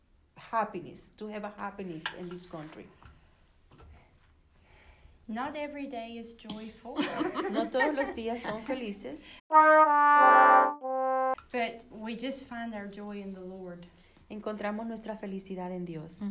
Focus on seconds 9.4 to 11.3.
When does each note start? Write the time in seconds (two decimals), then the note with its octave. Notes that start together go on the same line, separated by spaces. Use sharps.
9.52 D#4
9.85 D4
10.17 A2 G3 C4
10.84 C4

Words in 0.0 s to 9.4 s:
happiness, to have a happiness in this country. Not every day is joyful, No todos los días son felices.